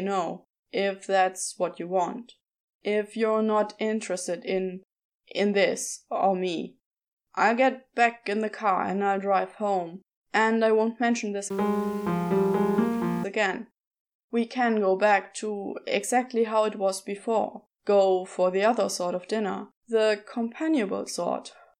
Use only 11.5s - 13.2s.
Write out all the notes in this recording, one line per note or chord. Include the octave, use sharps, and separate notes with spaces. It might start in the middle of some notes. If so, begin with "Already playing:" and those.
Already playing: G3
G#3
F3
G3
G#3
A#3
F3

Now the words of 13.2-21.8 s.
again. We can go back to exactly how it was before. Go for the other sort of dinner, the companionable sort,